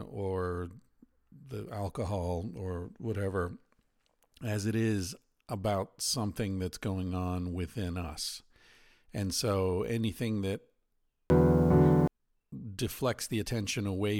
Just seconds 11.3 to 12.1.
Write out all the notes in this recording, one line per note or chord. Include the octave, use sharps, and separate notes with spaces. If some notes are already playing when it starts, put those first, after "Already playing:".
Already playing: E2 D3 F#3 B4
E2 D3 F#3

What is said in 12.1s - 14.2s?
deflects the attention away